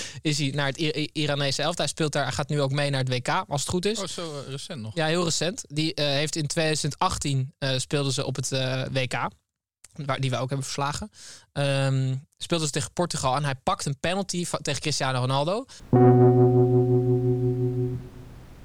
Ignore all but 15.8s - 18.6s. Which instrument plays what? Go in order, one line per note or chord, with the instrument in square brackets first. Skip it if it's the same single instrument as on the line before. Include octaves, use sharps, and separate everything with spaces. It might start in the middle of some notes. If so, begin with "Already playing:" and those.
[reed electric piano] B2 C4 F#4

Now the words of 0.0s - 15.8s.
is hij naar het I- Iranese elftal. Hij speelt daar, hij gaat nu ook mee naar het WK, als het goed is. Oh, zo eh, recent nog. Ja, heel recent. Die eh, heeft in 2018 eh, speelden ze op het WK. waar- die we ook hebben verslagen. Ehm speelde dus tegen Portugal en hij pakt een penalty van, tegen Cristiano Ronaldo.